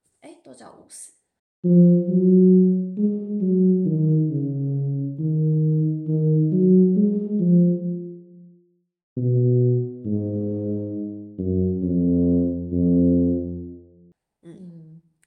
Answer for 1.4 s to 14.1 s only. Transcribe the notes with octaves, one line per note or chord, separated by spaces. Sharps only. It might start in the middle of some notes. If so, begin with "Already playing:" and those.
F3
F#3
G#3
F#3
D#3
C#3
D#3
D#3
F#3
G#3
F3
B2
G#2
F#2
F2
F2